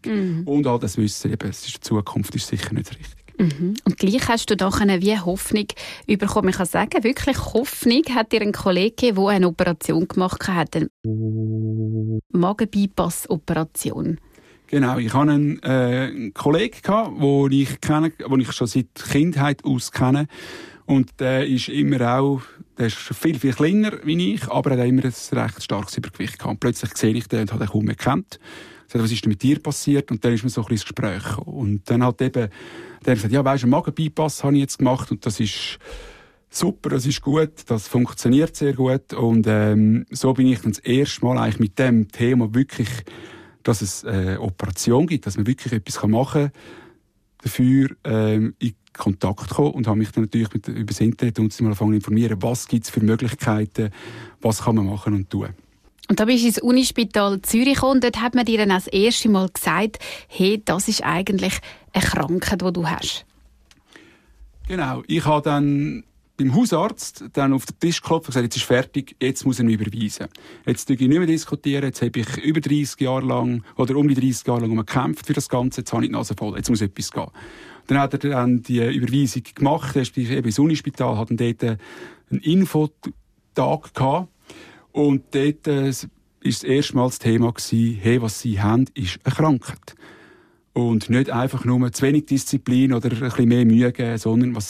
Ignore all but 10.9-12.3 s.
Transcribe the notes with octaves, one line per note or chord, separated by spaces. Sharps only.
A2